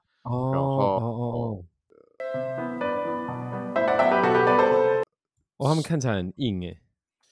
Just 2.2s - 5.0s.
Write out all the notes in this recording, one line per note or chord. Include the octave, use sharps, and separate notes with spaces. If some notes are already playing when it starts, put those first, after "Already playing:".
Already playing: C5 E5
C3
E3 B3
G2 B4 D5
E3 B3
B2
G3 B3
A2 C5 E5
D5 F#5
F#3 B3 E5 G5
G4 B4
B2 F#4 A4
G4 B4
G3 B3 B4 D5
A4 C5
C3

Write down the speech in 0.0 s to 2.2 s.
哦、然后哦哦。哦